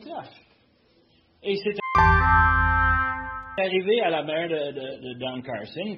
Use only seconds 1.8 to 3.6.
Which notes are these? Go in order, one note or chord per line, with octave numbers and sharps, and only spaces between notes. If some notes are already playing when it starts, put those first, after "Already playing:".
C6
G1 E2 G4 A5 C6 D6
C4